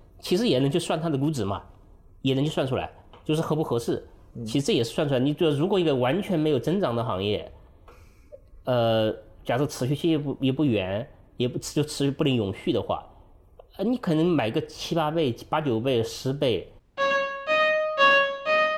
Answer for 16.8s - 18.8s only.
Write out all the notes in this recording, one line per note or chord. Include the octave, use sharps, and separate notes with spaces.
C#5
D#5
C#5
D#5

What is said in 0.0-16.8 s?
其实也能去算它的估值嘛，也能去算出来。就是合不合适，其实这也是算出来。你就如果一个完全没有增长的行业，呃，假设持续性也不也不远，也不持就持续不能永续的话，呃，你可能买个七八倍、八九倍、十倍。